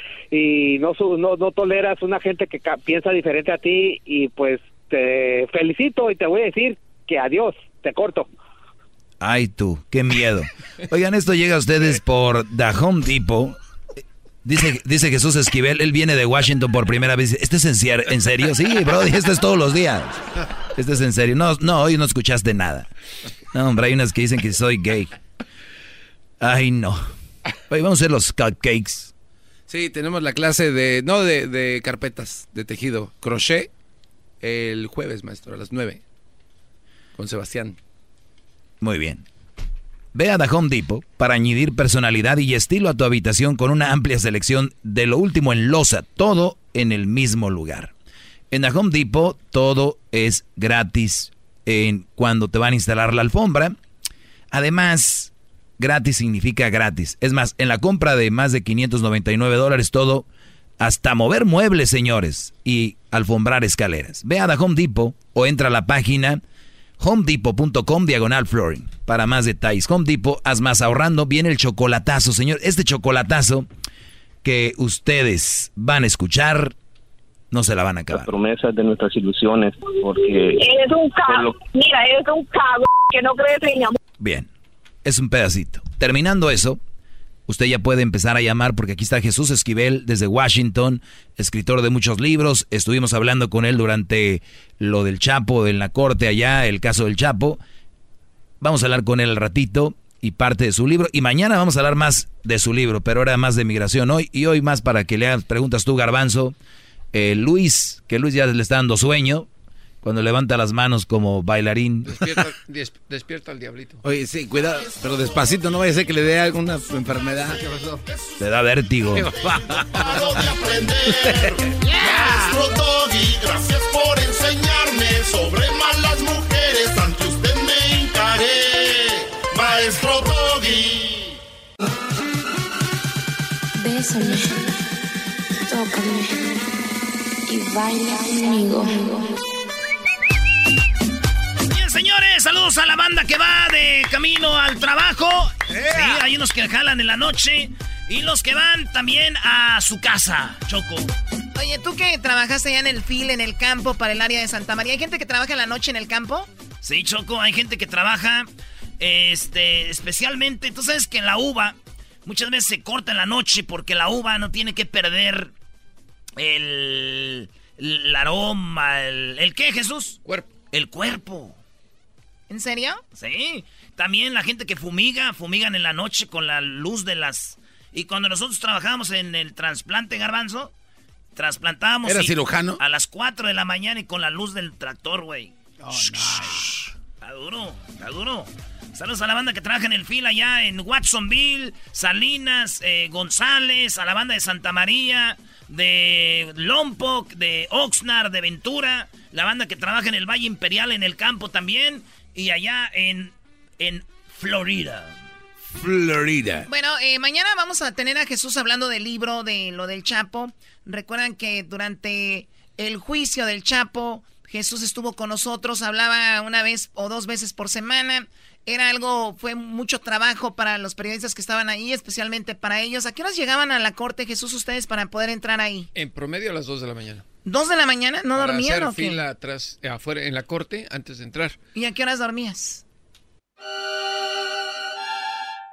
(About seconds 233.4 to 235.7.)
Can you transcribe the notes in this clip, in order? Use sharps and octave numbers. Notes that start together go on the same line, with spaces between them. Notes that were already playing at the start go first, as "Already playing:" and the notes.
G4 D#5 G5 F6 F#6
G5 A5 F6 G#6